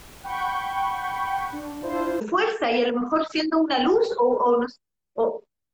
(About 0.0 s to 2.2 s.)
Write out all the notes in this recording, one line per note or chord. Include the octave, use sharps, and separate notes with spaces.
F#5 G5 B5 C#6 G6
D4
D4 E4 F4 C5